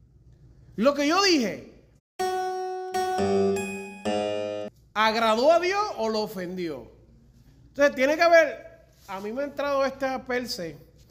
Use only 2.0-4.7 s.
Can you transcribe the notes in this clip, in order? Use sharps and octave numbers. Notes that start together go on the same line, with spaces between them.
F#4
F#4
G2
G#5
G#2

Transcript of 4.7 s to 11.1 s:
¿agradó a Dios o lo ofendió? Entonces tiene que haber, a mí me ha entrado este perse,